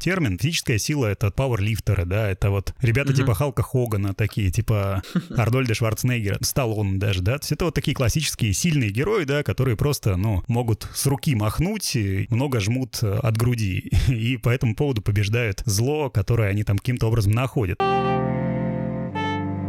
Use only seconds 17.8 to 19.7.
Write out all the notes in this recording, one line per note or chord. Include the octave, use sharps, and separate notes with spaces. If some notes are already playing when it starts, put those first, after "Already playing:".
Already playing: D2 C3 F3 G4
G2 D3 F3 A4